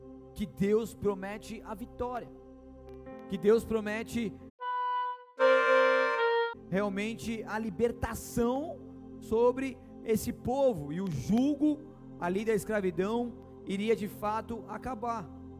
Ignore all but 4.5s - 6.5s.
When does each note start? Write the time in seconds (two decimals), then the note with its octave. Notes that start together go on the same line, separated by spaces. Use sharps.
4.61 B4
5.39 C4 A#4 C5 D5
5.66 C4
6.18 A#4